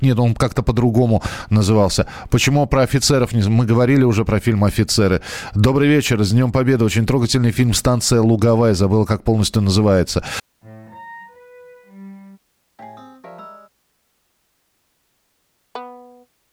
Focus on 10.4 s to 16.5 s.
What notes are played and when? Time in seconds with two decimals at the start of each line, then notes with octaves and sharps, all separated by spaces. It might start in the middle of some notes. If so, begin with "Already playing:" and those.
10.63 A2
10.93 A#5
11.34 B4
11.93 G3
12.79 A2 G4 G#4
12.97 C4 D#6
13.24 F3 G4 A#4 D5 E5
13.38 G#3 B5 E6
15.75 B3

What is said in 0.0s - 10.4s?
Нет, он как-то по-другому назывался. Почему про офицеров? не- Мы говорили уже про фильм «Офицеры». Добрый вечер. С Днем Победы. Очень трогательный фильм «Станция Луговая». Забыл, как полностью называется.